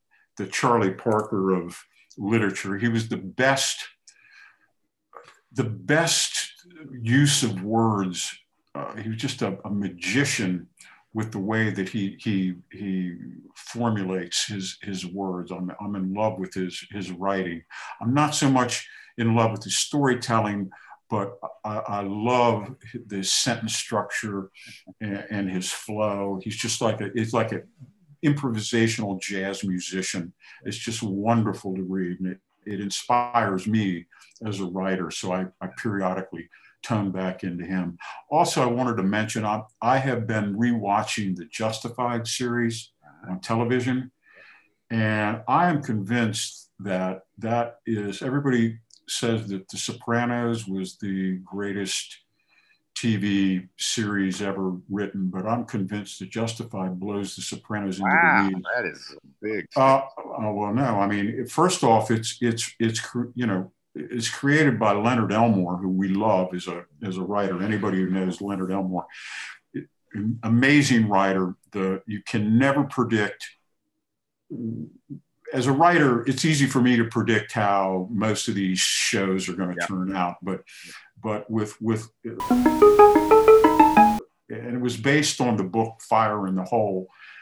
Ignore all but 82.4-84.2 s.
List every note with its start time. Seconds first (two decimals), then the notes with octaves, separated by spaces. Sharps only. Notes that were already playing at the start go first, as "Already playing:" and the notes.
Already playing: B5
82.51 B3
82.66 D#4
82.82 G#4
82.99 G#4 G#5
83.15 D#4
83.31 A4 A5
83.48 A4
83.64 D#4 B5
83.80 D#4 A5
83.97 A3 G#5